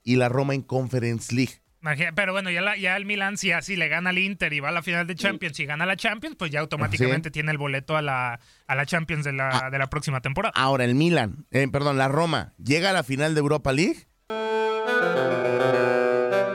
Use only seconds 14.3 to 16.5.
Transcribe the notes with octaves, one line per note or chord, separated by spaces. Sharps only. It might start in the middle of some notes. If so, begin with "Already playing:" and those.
Already playing: A3
B3
F3
C3
B2
B2
C3
B2
G3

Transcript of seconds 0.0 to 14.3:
Y la Roma en Conference League. Pero bueno, ya, ya el Milan, si así le gana al Inter y va a la final de Champions y gana la Champions, pues ya automáticamente tiene el boleto a la, a la Champions de la, Ah. de la próxima temporada. Ahora el Milan, eh, perdón, la Roma, llega a la final de Europa League,